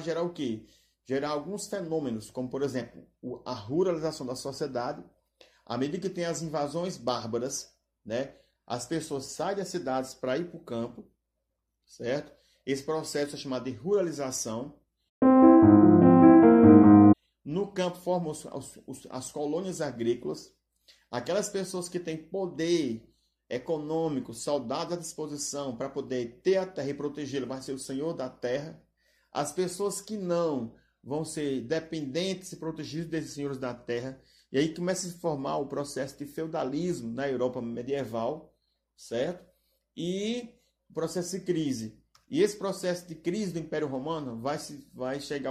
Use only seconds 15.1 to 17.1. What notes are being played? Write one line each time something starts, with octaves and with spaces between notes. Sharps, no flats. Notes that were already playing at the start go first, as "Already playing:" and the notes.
C4
E4
G#2
F3
C4
E4
A#3
G#2
G#2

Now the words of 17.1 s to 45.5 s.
No campo formam as colônias agrícolas. Aquelas pessoas que têm poder econômico, saudade à disposição para poder ter a terra e protegê-la, vai ser o Senhor da terra. As pessoas que não vão ser dependentes e protegidos desses senhores da terra. E aí começa a se formar o processo de feudalismo na Europa medieval, certo? E o processo de crise. E esse processo de crise do Império Romano vai, se, vai chegar